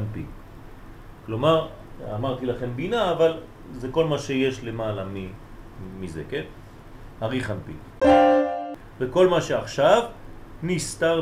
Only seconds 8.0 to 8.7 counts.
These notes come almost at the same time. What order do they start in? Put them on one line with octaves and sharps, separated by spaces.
C5 D4 G5 F5